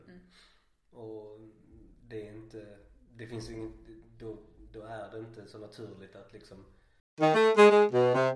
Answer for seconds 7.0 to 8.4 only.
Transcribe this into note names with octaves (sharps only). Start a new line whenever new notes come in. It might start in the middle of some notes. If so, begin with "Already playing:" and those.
D#3
A3
G#3
G#3
B2
C3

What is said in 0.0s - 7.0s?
Mm. Och det är inte, det finns inget, då, då är det inte så naturligt att liksom